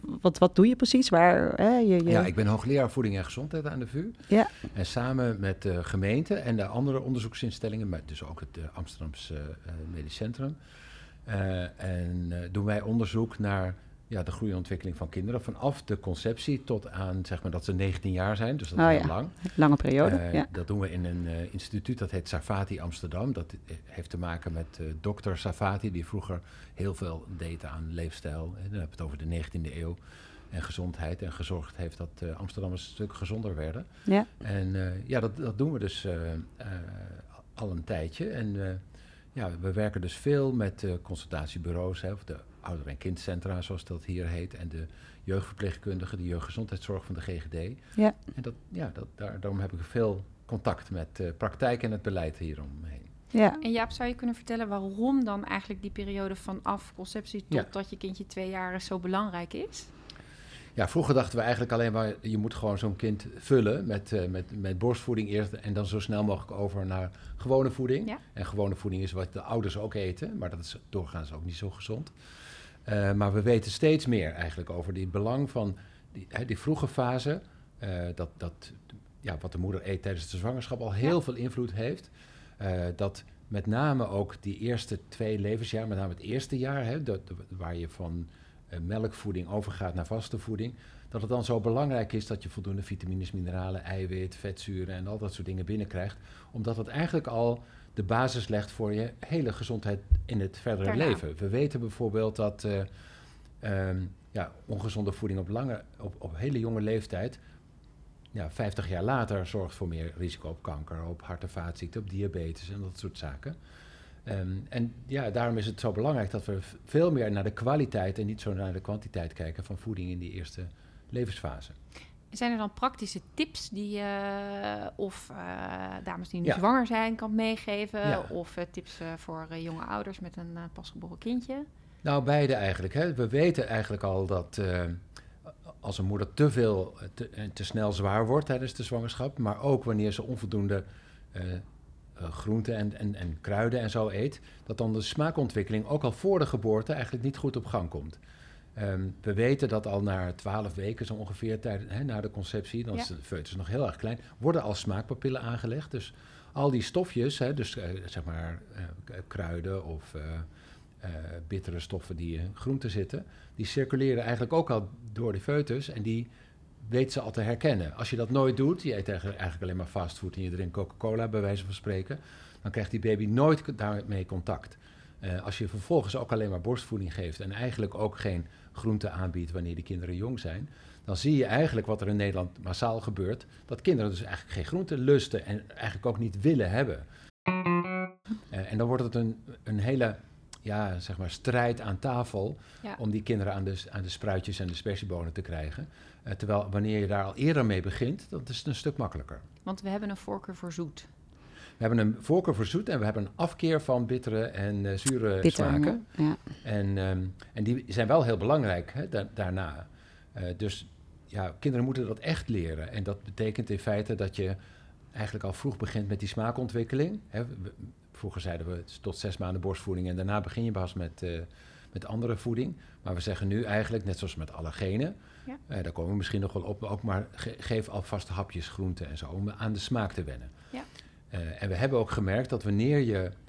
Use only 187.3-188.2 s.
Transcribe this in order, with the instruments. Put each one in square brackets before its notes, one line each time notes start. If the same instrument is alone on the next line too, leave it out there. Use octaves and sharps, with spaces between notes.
[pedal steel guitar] F#3
F3
F#3